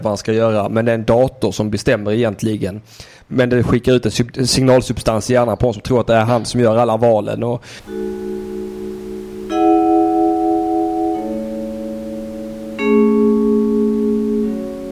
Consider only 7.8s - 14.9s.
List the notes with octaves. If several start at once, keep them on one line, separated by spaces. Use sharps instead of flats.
G#3 D#4 F#4 A4
E4 G#4 D#5 F#5
A3 D#4 A4 C#5
A3 C#4 G#4
F#3 C#4 F#4 C#5